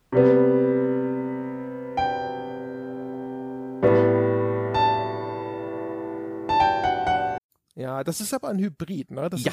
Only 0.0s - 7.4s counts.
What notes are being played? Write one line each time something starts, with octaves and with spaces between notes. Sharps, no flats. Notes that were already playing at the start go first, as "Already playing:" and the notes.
C3 G3 B3
G5
A2 G3 B3
A5
A5
G5
F#5
F#5